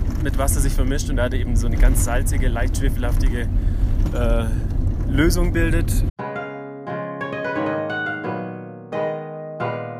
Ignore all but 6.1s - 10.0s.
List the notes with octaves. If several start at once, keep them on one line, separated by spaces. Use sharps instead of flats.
C#3 G#3 B3
F5
C#3 F3 G#3
C#5
D#5
B4
G#2 D#3 A#3 C#5
D#5
F#5
F5
A#2 F#3 B3
D#3 G#3 B3 D#5
A#2 G#3 B3 F5